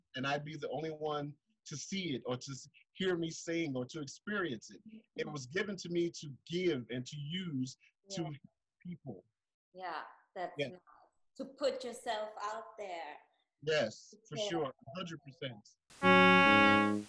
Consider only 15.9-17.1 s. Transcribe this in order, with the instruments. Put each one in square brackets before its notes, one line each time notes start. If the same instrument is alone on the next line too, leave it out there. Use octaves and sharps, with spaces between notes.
[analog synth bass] D1 [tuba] F#3 [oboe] C#4
[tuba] G#2